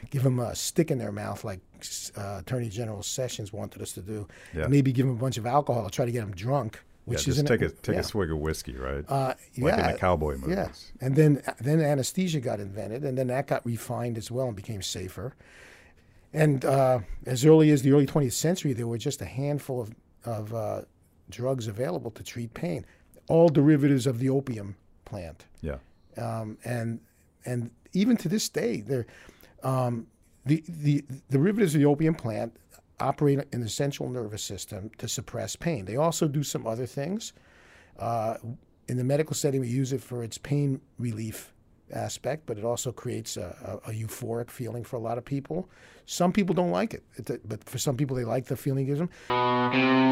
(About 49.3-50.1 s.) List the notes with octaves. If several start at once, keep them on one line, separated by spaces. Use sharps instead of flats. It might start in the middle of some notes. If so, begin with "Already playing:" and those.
Already playing: B2
C3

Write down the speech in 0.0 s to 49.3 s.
give them a stick in their mouth like uh, Attorney General Sessions wanted us to do, yeah. maybe give them a bunch of alcohol try to get them drunk. Which yeah, just take a take yeah. a swig of whiskey, right? Uh, like yeah, in the cowboy movies. Yeah, and then then anesthesia got invented, and then that got refined as well and became safer. And uh, as early as the early 20th century, there were just a handful of, of uh, drugs available to treat pain, all derivatives of the opium plant. Yeah. Um, and and even to this day, there, um, the, the derivatives of the opium plant operate in the central nervous system to suppress pain. They also do some other things. Uh, in the medical setting, we use it for its pain relief aspect, but it also creates a, a, a, euphoric feeling for a lot of people. Some people don't like it, but for some people they like the feeling it gives them,